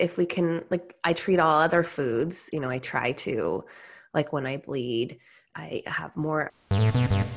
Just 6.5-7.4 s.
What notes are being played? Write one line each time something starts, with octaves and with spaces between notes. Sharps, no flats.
G2
A2
B2
G2